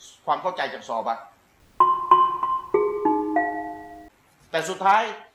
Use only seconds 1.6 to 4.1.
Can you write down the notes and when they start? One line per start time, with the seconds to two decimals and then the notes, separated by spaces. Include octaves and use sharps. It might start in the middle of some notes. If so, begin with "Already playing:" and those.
1.80 C6
2.11 C6
2.43 C6
2.74 G#4
3.05 D#4
3.36 F5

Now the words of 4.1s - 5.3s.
แต่สุดท้าย